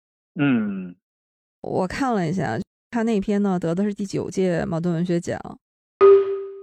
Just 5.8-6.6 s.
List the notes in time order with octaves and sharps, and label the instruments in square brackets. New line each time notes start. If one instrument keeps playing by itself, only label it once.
[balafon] G4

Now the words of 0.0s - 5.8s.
嗯，我看了一下，他那篇呢得的是第九届茅盾文学奖。